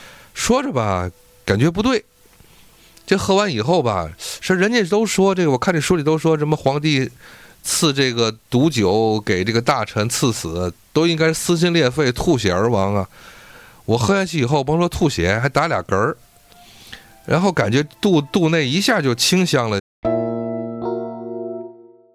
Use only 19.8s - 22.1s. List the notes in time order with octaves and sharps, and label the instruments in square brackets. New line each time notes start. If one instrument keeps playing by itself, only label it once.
[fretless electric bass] A#2 [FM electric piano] E4 [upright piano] E5
[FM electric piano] F4 F#4 A#4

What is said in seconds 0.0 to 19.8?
说着吧，感觉不对。这喝完以后吧，是人家都说这个，我看这书里都说什么皇帝。赐这个毒酒给这个大臣赐死，都应该撕心裂肺、吐血而亡啊！我喝下去以后，甭说吐血，还打俩嗝儿，然后感觉肚肚内一下就清香了。